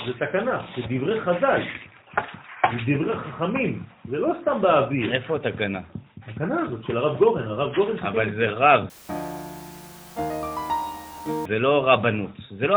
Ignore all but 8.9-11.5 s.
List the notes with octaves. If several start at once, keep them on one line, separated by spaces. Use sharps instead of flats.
D2 D3 F3 D#5
D#2 D#3 A#3 F5
D#5
D6
B5
A#5
D#3 A#3